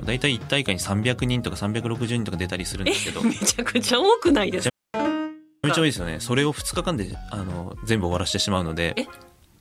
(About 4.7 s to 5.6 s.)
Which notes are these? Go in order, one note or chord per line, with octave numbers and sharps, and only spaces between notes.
A3
D4
D#4